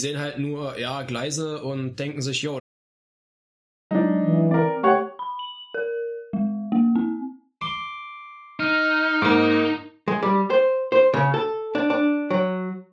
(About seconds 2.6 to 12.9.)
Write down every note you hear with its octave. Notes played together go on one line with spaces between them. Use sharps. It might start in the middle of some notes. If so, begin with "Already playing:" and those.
F#3 G#3 D4 D#4
E3
C4 A#4 D5
A3 G4 C#5 F#5 G5 C#6
B5
F#7
A#4
G#3
A#3
C4
C6 D6
D#4 F6
G#2 A#3 D6
G#3
G3
C5
C5
C#3
A4
D4
D4
F#3